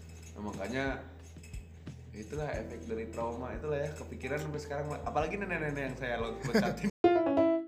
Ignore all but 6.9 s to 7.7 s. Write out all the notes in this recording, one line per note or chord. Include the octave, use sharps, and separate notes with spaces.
F4
E4
C#4
E4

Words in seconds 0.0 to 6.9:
Nah, makanya itulah efek dari trauma itulah ya kepikiran sampai sekarang apalagi nenek-nenek yang saya lo- loncatin